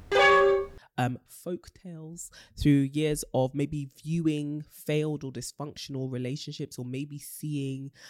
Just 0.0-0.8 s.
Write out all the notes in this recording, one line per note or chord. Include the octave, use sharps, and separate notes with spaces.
G4 B4 C#5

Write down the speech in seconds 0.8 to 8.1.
um folk tales through years of maybe viewing failed or dysfunctional relationships or maybe seeing